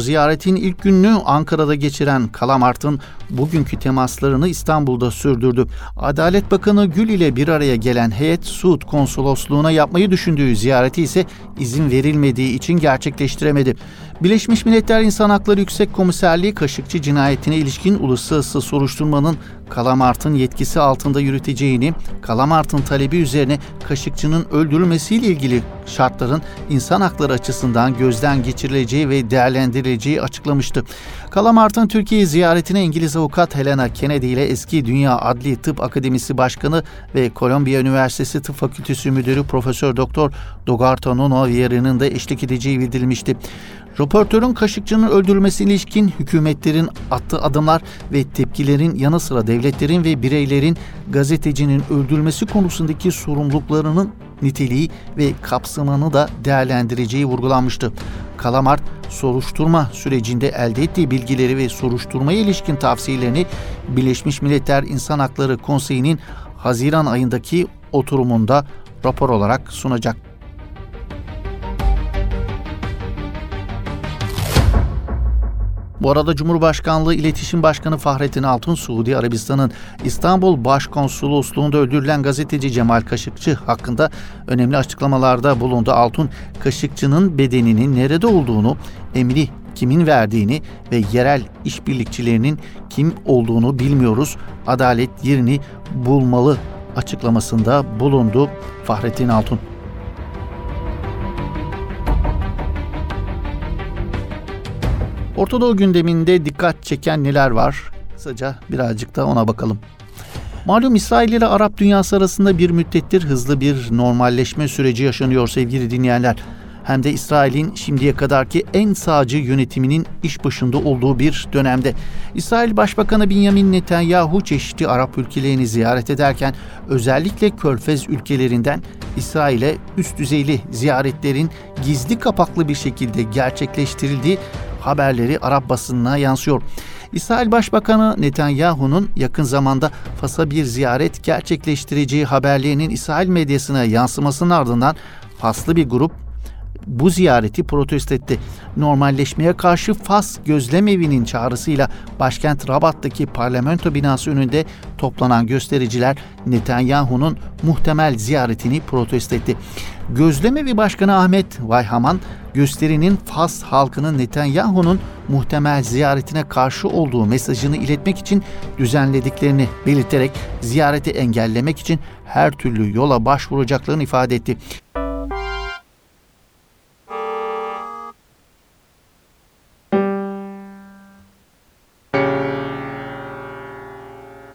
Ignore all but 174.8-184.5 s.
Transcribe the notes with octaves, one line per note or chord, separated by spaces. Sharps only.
G#1 C#4 B4 D5 E5
G4 F5 G5 B5 C6
G3 A#3 G#4 A4
G3
A#1 C#3 G4 C#5 C#7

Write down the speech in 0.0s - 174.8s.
Ziyaretin ilk gününü Ankara'da geçiren Kalamart'ın bugünkü temaslarını İstanbul'da sürdürdü. Adalet Bakanı Gül ile bir araya gelen heyet Suud konsolosluğuna yapmayı düşündüğü ziyaret ziyareti ise izin verilmediği için gerçekleştiremedi. Birleşmiş Milletler İnsan Hakları Yüksek Komiserliği Kaşıkçı cinayetine ilişkin uluslararası soruşturmanın Kalamart'ın yetkisi altında yürüteceğini, Kalamart'ın talebi üzerine Kaşıkçı'nın öldürülmesiyle ilgili şartların insan hakları açısından gözden geçirileceği ve değerlendirileceği açıklamıştı. Kalamart'ın Türkiye ziyaretine İngiliz avukat Helena Kennedy ile eski Dünya Adli Tıp Akademisi Başkanı ve Kolombiya Üniversitesi Tıp Fakültesi Müdürü Profesör Doktor Dogarto Nuno Vieira'nın da eşlik edeceği bildirilmişti. Röportörün Kaşıkçı'nın öldürülmesine ilişkin hükümetlerin attığı adımlar ve tepkilerin yanı sıra devletlerin ve bireylerin gazetecinin öldürülmesi konusundaki sorumluluklarının niteliği ve kapsamını da değerlendireceği vurgulanmıştı. Kalamart, soruşturma sürecinde elde ettiği bilgileri ve soruşturmaya ilişkin tavsiyelerini Birleşmiş Milletler İnsan Hakları Konseyi'nin Haziran ayındaki oturumunda rapor olarak sunacak. Bu arada Cumhurbaşkanlığı İletişim Başkanı Fahrettin Altun, Suudi Arabistan'ın İstanbul Başkonsolosluğu'nda öldürülen gazeteci Cemal Kaşıkçı hakkında önemli açıklamalarda bulundu. Altun, Kaşıkçı'nın bedeninin nerede olduğunu, emri kimin verdiğini ve yerel işbirlikçilerinin kim olduğunu bilmiyoruz. Adalet yerini bulmalı açıklamasında bulundu Fahrettin Altun. Ortadoğu gündeminde dikkat çeken neler var? Kısaca birazcık da ona bakalım. Malum İsrail ile Arap dünyası arasında bir müddettir hızlı bir normalleşme süreci yaşanıyor sevgili dinleyenler. Hem de İsrail'in şimdiye kadarki en sağcı yönetiminin iş başında olduğu bir dönemde. İsrail Başbakanı Benjamin Netanyahu çeşitli Arap ülkelerini ziyaret ederken özellikle Körfez ülkelerinden İsrail'e üst düzeyli ziyaretlerin gizli kapaklı bir şekilde gerçekleştirildiği haberleri Arap basınına yansıyor. İsrail Başbakanı Netanyahu'nun yakın zamanda Fas'a bir ziyaret gerçekleştireceği haberlerinin İsrail medyasına yansımasının ardından Faslı bir grup bu ziyareti protesto etti. Normalleşmeye karşı Fas Gözlem Evi'nin çağrısıyla başkent Rabat'taki parlamento binası önünde toplanan göstericiler Netanyahu'nun muhtemel ziyaretini protesto etti. Gözlem Evi Başkanı Ahmet Vayhaman gösterinin Fas halkının Netanyahu'nun muhtemel ziyaretine karşı olduğu mesajını iletmek için düzenlediklerini belirterek ziyareti engellemek için her türlü yola başvuracaklarını ifade etti.